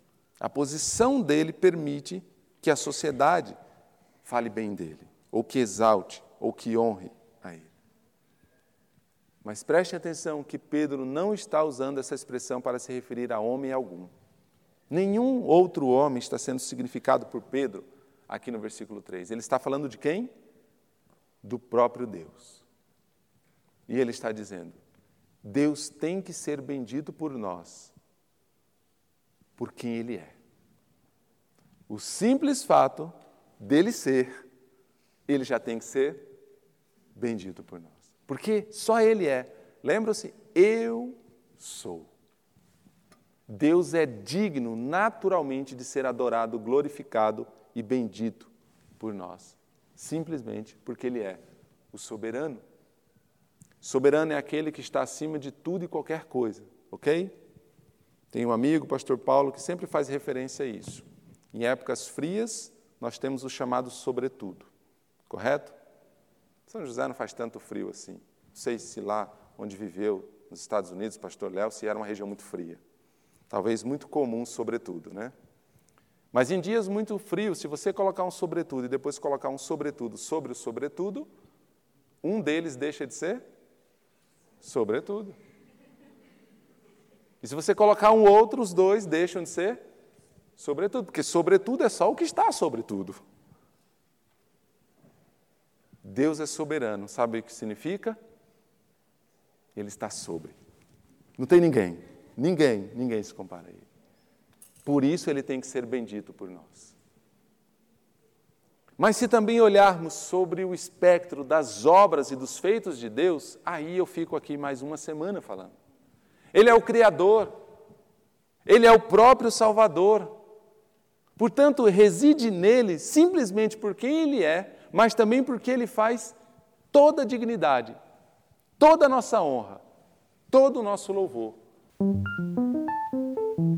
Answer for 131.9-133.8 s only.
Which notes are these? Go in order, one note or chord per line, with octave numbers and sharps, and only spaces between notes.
G3
G2
F6
F3
B3
D#4
A5
C4
A4
E3